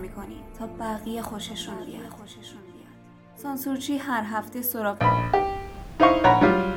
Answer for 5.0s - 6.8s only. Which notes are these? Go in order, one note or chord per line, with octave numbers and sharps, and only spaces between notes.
A#1 B5
G4
D#4 E4 C5 D#5 F5 C#6
A#1 C#5 F#5 A#5 B5
F#3 G3 F4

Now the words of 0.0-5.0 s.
می‌کنیم تا بقیه خوششون بیاد. سانسورچی هر هفته سراغ